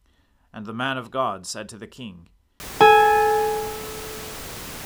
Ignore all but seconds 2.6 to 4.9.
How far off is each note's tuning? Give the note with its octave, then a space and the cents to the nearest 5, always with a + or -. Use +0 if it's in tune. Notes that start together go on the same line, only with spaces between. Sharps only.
A4 -20 G#5 +0